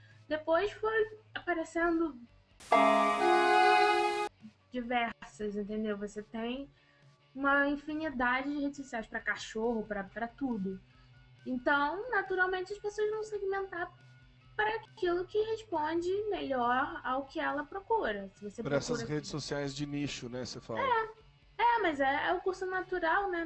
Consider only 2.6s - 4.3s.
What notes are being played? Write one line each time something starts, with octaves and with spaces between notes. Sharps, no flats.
G#3 C#4 E5 F5 A#5 D6
F4 G#4 F#5